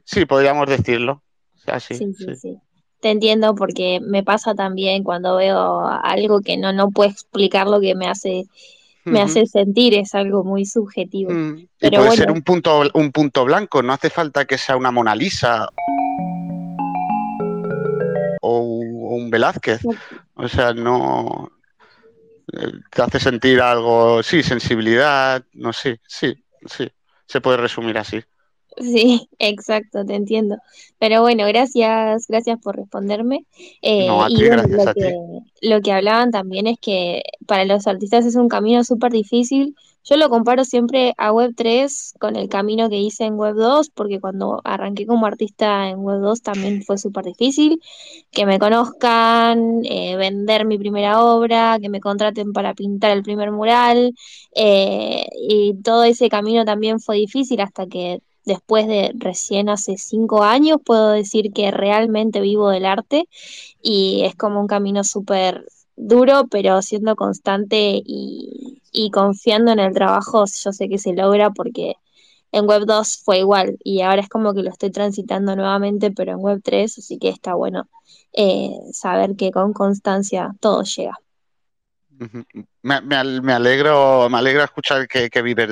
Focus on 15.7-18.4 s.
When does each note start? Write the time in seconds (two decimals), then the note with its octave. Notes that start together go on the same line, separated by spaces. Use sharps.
15.78 F5
15.88 C#4
15.98 F#5
16.18 F3
16.49 F3
16.79 C#4 G#5
16.95 F#5
17.09 A3 G#5
17.40 F3 G#4
17.64 G#4
17.70 D3 A4
17.85 G#4
18.00 F3 B4
18.15 D5